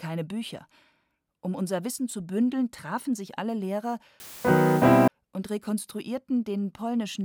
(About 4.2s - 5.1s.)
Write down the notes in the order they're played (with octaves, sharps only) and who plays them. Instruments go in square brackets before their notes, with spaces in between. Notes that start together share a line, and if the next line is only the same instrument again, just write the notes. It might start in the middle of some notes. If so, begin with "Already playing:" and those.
[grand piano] D#3 F#3 B3
B2 G3 C4 E4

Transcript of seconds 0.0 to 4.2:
keine Bücher. Um unser Wissen zu bündeln, trafen sich alle Lehrer